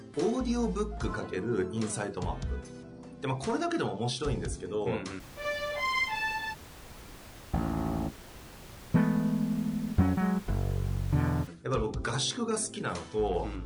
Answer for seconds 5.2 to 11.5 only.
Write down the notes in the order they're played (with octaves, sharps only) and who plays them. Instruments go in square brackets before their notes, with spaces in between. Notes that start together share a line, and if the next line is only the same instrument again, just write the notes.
[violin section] D5
C6
A5
[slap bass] A1 D#2
[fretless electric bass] E3 G#3 A3 B3
F2 F#3 B3 C#4
F#3 G#3
F#1
E2 B2 D3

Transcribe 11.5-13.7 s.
ぱり僕合宿が好きなのと、